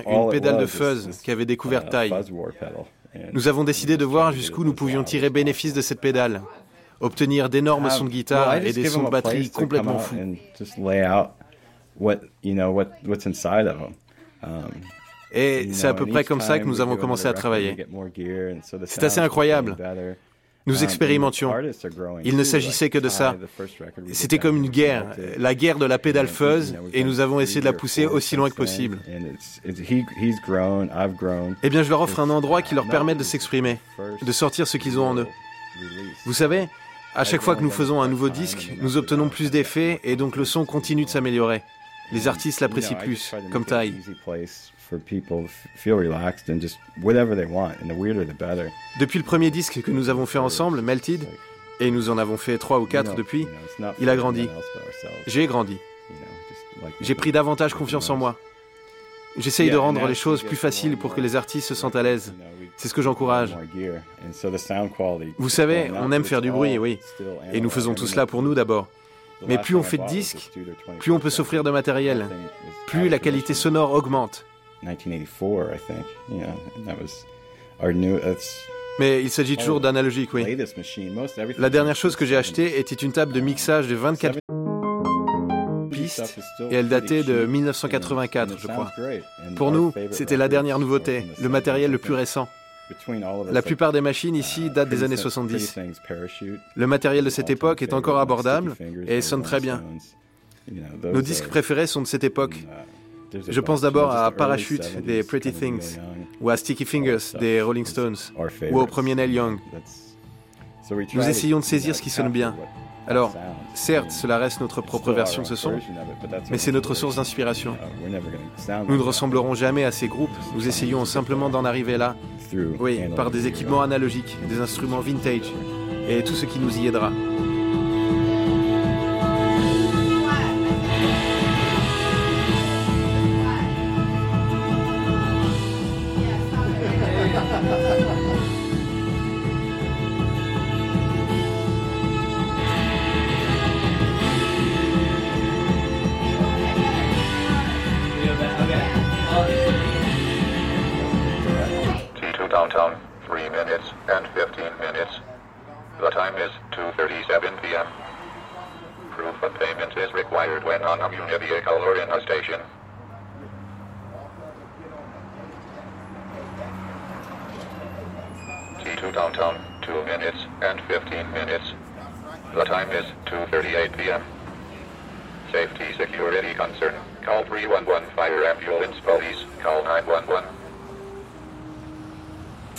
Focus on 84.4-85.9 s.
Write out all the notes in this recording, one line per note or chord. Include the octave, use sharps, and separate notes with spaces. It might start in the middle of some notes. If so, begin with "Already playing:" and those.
D#3
G#3
G#3 C6
F2
C6
G#3
A#5
F2
G#3 G5
D#3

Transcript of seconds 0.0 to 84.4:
une pédale de fuzz qu'avait découvert Ty. Nous avons décidé de voir jusqu'où nous pouvions tirer bénéfice de cette pédale, obtenir d'énormes sons de guitare et des sons de batterie complètement fous. Et c'est à peu près comme ça que nous avons commencé à travailler. C'est assez incroyable. Nous um, expérimentions. Il ne s'agissait que de ça. C'était comme une guerre, la guerre de la pédale fuzz, et nous avons essayé de la pousser aussi loin que possible. Eh bien, je leur offre un endroit qui leur permet de s'exprimer, de sortir ce qu'ils ont en eux. Vous savez, à chaque fois que nous faisons un nouveau disque, nous obtenons plus d'effets et donc le son continue de s'améliorer. Les artistes l'apprécient plus, comme Ty. Depuis le premier disque que nous avons fait ensemble, Melted, et nous en avons fait trois ou quatre depuis, il a grandi. J'ai grandi. J'ai pris davantage confiance en moi. J'essaye de rendre les choses plus faciles pour que les artistes se sentent à l'aise. C'est ce que j'encourage. Vous savez, on aime faire du bruit, oui. Et nous faisons tout cela pour nous d'abord. Mais plus on fait de disques, plus on peut s'offrir de matériel, plus la qualité sonore augmente. Mais il s'agit toujours d'analogique, oui. La dernière chose que j'ai achetée était une table de mixage de 24